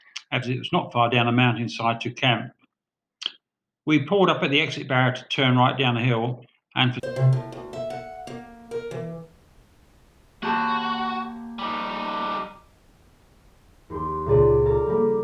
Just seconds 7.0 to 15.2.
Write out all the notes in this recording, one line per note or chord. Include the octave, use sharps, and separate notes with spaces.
C5
C3
A2
D2
E5
F#5
A#3
A#4
E3
A#3 F#4 G4 A5
G3 D#4
D#2 G4 C6
C#2 A#2 D5 D#7
A4 A#5 D6 F6 A6
G3 A#3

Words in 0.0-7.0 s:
as it was not far down the mountainside to camp. We pulled up at the exit barrier to turn right down the hill, and for